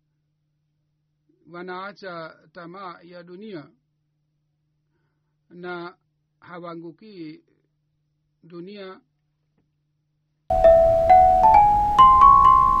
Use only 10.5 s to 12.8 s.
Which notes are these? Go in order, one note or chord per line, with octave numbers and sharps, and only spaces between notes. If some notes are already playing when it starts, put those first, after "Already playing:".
Already playing: E5 F#5
E5
F#5
A5
G#5
C6
C#6
C6